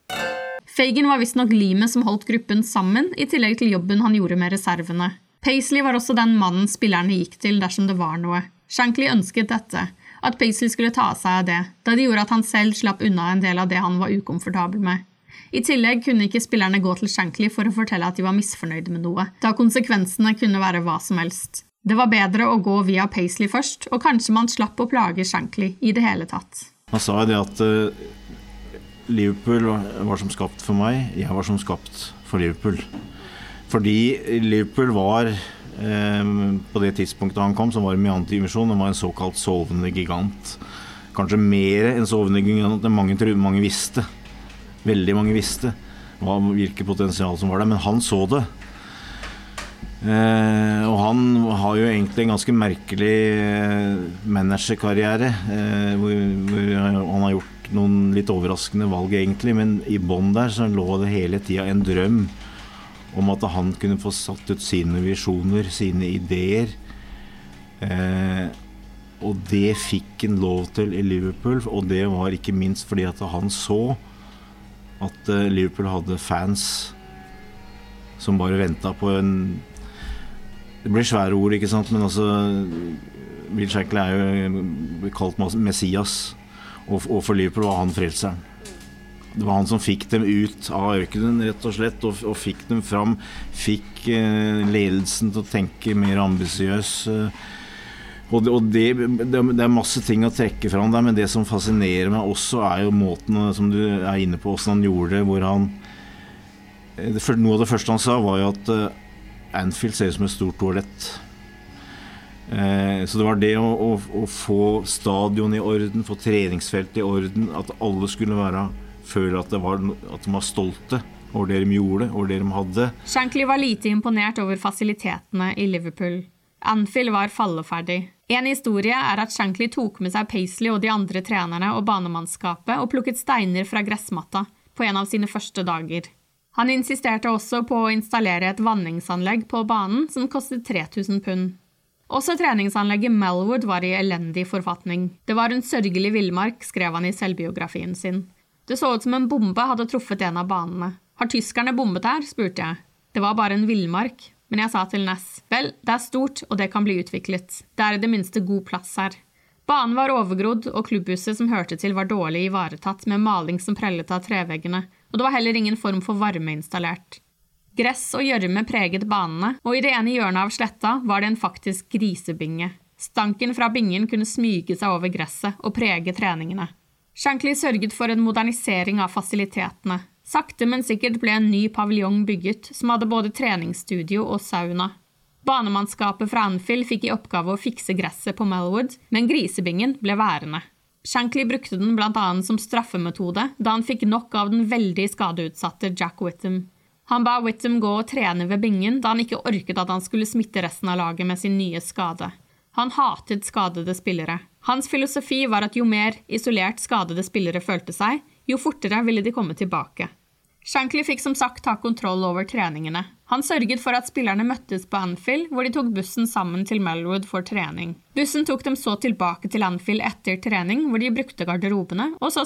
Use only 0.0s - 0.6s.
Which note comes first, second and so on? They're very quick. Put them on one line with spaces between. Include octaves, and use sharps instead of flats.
F#5 F5 A5 C5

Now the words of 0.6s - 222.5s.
Fagan var visstnok limet som holdt gruppen sammen, i tillegg til jobben han gjorde med reservene. Paisley var også den mannen spillerne gikk til dersom det var noe. Shankly ønsket dette, at Paisley skulle ta seg av det, da det gjorde at han selv slapp unna en del av det han var ukomfortabel med. I tillegg kunne ikke spillerne gå til Shankly for å fortelle at de var misfornøyde med noe, da konsekvensene kunne være hva som helst. Det var bedre å gå via Paisley først, og kanskje man slapp å plage Shankly i det hele tatt. Han sa jo det at uh, Liverpool var som skapt for meg, jeg var som skapt for Liverpool. Fordi Liverpool var uh, på det tidspunktet han kom, som var antivisjon, han var en såkalt sovende gigant. Kanskje mer enn sovende gigant enn mange, mange visste veldig mange visste hva, hvilket potensial som var der, men han så det. Eh, og han har jo egentlig en ganske merkelig eh, managerkarriere, eh, hvor, hvor, han har gjort noen litt overraskende valg, egentlig, men i bånn der så lå det hele tida en drøm om at han kunne få satt ut sine visjoner, sine ideer. Eh, og det fikk han lov til i Liverpool, og det var ikke minst fordi at han så at eh, Liverpool hadde fans som bare venta på en Det blir svære ord, ikke sant, men altså Will Shankly er jo kalt Messias, og, og for Liverpool var han frelseren. Det var han som fikk dem ut av ørkenen, rett og slett, og, og fikk dem fram. Fikk eh, ledelsen til å tenke mer ambisiøs. Eh, og, det, og det, det, er masse ting å trekke fram der, men det som fascinerer meg også, er jo måten som du er inne på, åssen han gjorde det. Hvor han det, Noe av det første han sa, var jo at uh, Anfield ser ut som et stort toalett. Uh, så det var det å, å, å, få stadion i orden, få treningsfeltet i orden, at alle skulle være føle at, var, at de var stolte over det de gjorde, over det de hadde. Shankly var lite imponert over fasilitetene i Liverpool. Anfield var falleferdig. En historie er at Shankly tok med seg Paisley og de andre trenerne og banemannskapet og plukket steiner fra gressmatta på en av sine første dager. Han insisterte også på å installere et vanningsanlegg på banen som kostet 3000 pund. Også treningsanlegget Melwood var i elendig forfatning. Det var en sørgelig villmark, skrev han i selvbiografien sin. Det så ut som en bombe hadde truffet en av banene. Har tyskerne bombet her? spurte jeg. Det var bare en villmark, men jeg sa til Ness vel, det er stort, og det kan bli utviklet. Det er i det minste god plass her. Banen var overgrodd, og klubbhuset som hørte til var dårlig ivaretatt med maling som prellet av treveggene, og det var heller ingen form for varme installert. Gress og gjørme preget banene, og i det ene hjørnet av sletta var det en faktisk grisebinge. Stanken fra bingen kunne smyge seg over gresset og prege treningene. Shankly sørget for en modernisering av fasilitetene. Sakte, men sikkert ble en ny paviljong bygget, som hadde både treningsstudio og sauna. Banemannskapet fra Anfield fikk i oppgave å fikse gresset på Melwood, men grisebingen ble værende. Shankly brukte den bl.a. som straffemetode da han fikk nok av den veldig skadeutsatte Jack Whittam. Han ba Whittam gå og trene ved bingen da han ikke orket at han skulle smitte resten av laget med sin nye skade. Han hatet skadede spillere. Hans filosofi var at jo mer isolert skadede spillere følte seg, jo fortere ville de komme tilbake. Shankly fikk som sagt ta kontroll over treningene. Han sørget for at spillerne møttes på Anfield, hvor de tok bussen sammen til Melwood for trening. Bussen tok dem så tilbake til Anfield etter trening, hvor de brukte garderobene, og så